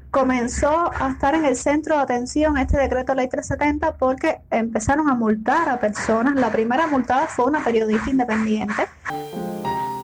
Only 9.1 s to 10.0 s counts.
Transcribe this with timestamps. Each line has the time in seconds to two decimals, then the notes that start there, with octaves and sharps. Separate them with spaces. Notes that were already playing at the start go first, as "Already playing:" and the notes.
Already playing: D3 G5
9.33 F3 G#3
9.64 C3 A#5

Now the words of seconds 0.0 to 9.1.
comenzó a estar en el centro de atención este decreto ley 370 porque empezaron a multar a personas. La primera multada fue una periodista independiente,